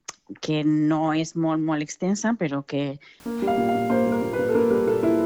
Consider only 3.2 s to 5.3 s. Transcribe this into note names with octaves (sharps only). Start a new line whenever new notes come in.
A#3
G3
F5
A#2
F5
A#2
A#3 C5
G3
A#4
A#2
B4
A#2
A4
A#3 A#4
G3 A#4
A#2 A4
A#2 E4